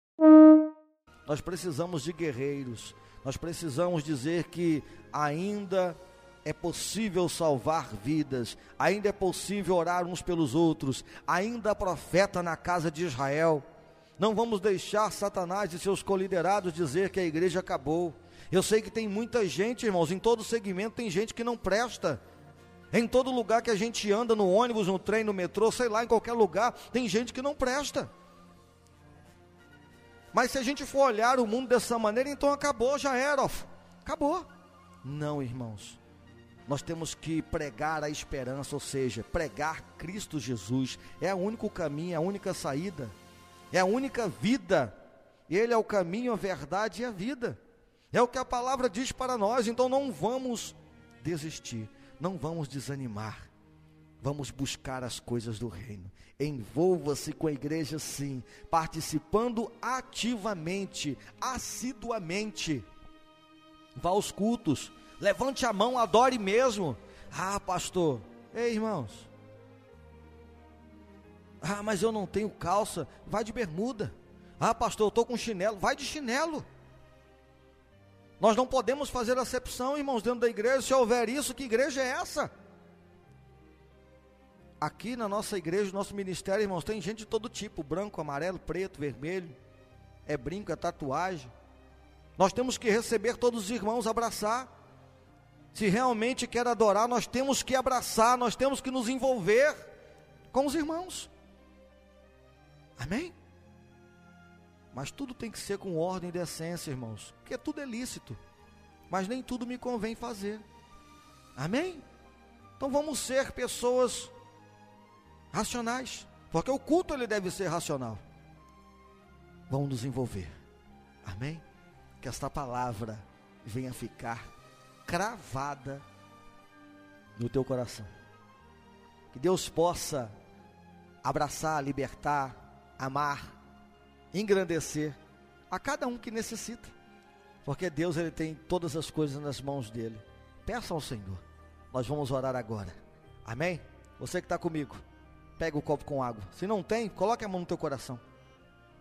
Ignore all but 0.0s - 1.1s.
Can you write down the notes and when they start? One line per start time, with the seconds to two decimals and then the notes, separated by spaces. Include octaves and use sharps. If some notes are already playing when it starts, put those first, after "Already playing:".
0.21 D#4